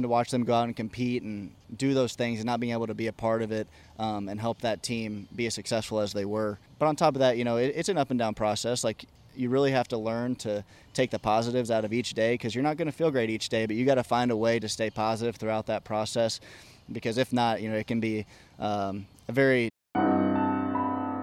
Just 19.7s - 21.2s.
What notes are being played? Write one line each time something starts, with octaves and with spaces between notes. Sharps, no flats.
G2 E3 G3 C4 D#4 F#5
A5
B5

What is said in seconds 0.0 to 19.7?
to watch them go out and compete and do those things and not being able to be a part of it um, and help that team be as successful as they were. But on top of that, you know, it, it's an up and down process. Like you really have to learn to take the positives out of each day because you're not going to feel great each day, but you got to find a way to stay positive throughout that process. Because if not, you know, it can be um, a very